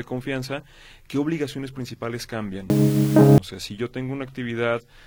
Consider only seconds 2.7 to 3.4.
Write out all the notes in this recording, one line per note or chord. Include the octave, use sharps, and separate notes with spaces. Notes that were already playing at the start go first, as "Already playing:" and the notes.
Already playing: C#3 G#3 D#4
C#3 G#3 D#4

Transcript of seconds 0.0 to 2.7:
confianza, ¿qué obligaciones principales cambian?